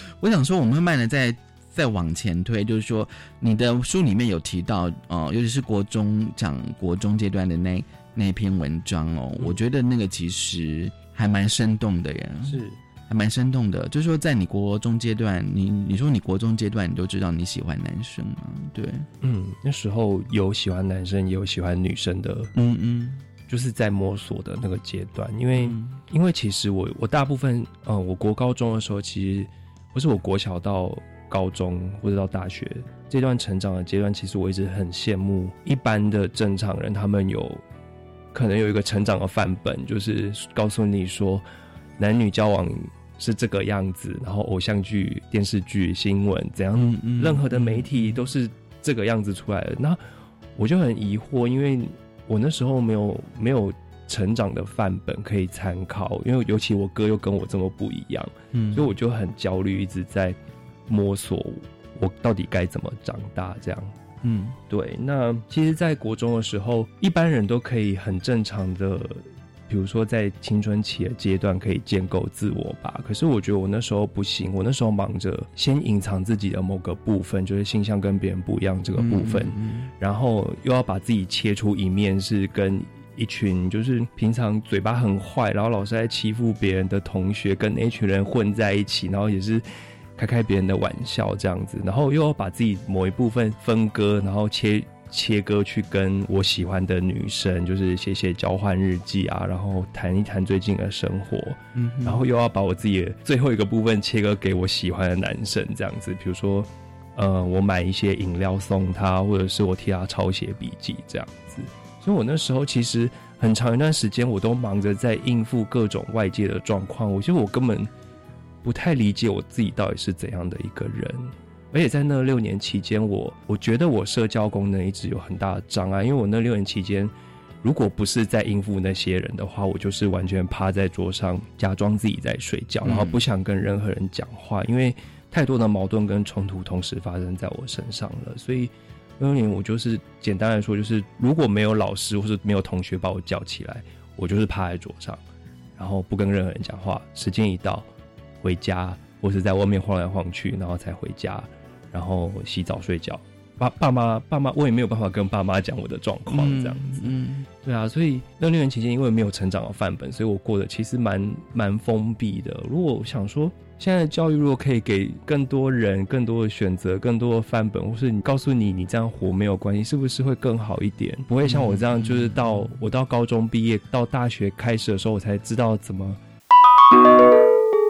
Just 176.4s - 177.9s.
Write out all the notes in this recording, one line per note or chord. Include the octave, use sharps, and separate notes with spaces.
B5
D#6
C#6
B3 D#4 F#4 C#6
D#5
B4
A4
G#4